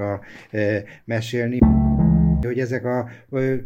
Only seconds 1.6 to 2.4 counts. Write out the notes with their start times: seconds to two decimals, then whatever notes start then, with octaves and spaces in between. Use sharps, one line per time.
1.61 C#2 F#3 A3
1.98 C#2 E3 G#3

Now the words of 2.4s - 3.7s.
hogy ezek a e,